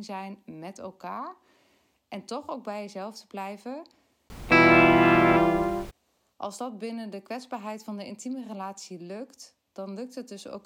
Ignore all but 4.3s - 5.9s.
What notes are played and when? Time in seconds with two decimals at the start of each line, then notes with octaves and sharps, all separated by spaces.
4.51 B2 E3 G3 E4 F4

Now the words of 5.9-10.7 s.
Als dat binnen de kwetsbaarheid van de intieme relatie lukt, dan lukt het dus ook